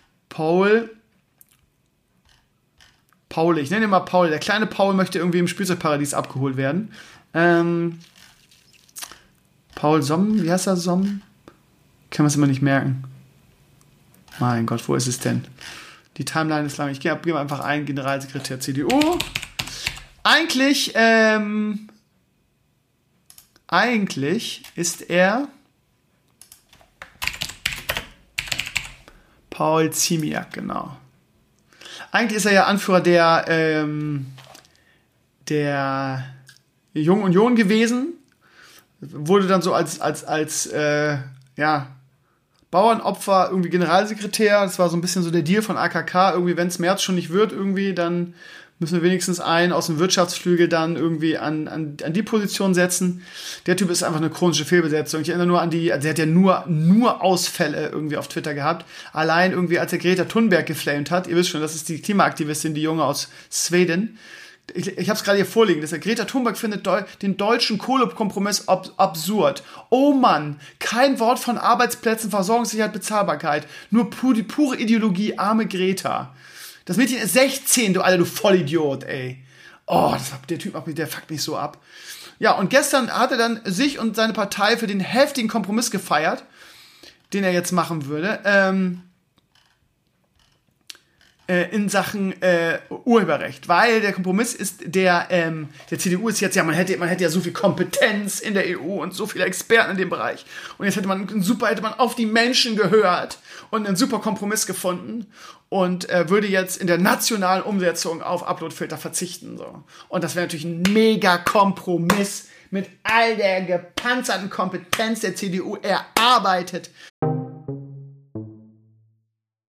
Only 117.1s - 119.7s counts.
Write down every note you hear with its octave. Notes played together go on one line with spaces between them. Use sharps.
C3 D#3 C4
C#3
A2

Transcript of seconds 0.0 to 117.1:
Paul. Paul, ich nenne ihn mal Paul. Der kleine Paul möchte irgendwie im Spielzeugparadies abgeholt werden. Ähm, Paul Somm, wie heißt er Somm? Kann man es immer nicht merken. Mein Gott, wo ist es denn? Die Timeline ist lang. Ich gebe einfach ein, Generalsekretär CDU. Eigentlich, ähm, eigentlich ist er Paul Ziemiak, genau. Eigentlich ist er ja Anführer der, ähm, der Jungen Union gewesen. Wurde dann so als, als, als, äh, ja, Bauernopfer irgendwie Generalsekretär. Das war so ein bisschen so der Deal von AKK. Irgendwie, wenn es März schon nicht wird, irgendwie, dann müssen wir wenigstens einen aus dem Wirtschaftsflügel dann irgendwie an, an, an die Position setzen. Der Typ ist einfach eine chronische Fehlbesetzung. Ich erinnere nur an die, also er hat ja nur, nur Ausfälle irgendwie auf Twitter gehabt. Allein irgendwie, als er Greta Thunberg geflamed hat, ihr wisst schon, das ist die Klimaaktivistin, die Junge aus Schweden. Ich, ich habe es gerade hier vorliegen, dass er Greta Thunberg findet Deu den deutschen Kohlekompromiss ab absurd. Oh Mann, kein Wort von Arbeitsplätzen, Versorgungssicherheit, Bezahlbarkeit. Nur pu die pure Ideologie, arme Greta. Das Mädchen ist 16, du Alter, du Vollidiot, ey. Oh, das, der Typ macht mich, der fuckt mich so ab. Ja, und gestern hat er dann sich und seine Partei für den heftigen Kompromiss gefeiert, den er jetzt machen würde. Ähm, äh, in Sachen äh, Urheberrecht, weil der Kompromiss ist der ähm, der CDU ist jetzt ja man hätte man hätte ja so viel Kompetenz in der EU und so viele Experten in dem Bereich. Und jetzt hätte man super hätte man auf die Menschen gehört und einen super Kompromiss gefunden und äh, würde jetzt in der nationalen Umsetzung auf Uploadfilter verzichten so. Und das wäre natürlich ein mega Kompromiss mit all der gepanzerten Kompetenz der CDU erarbeitet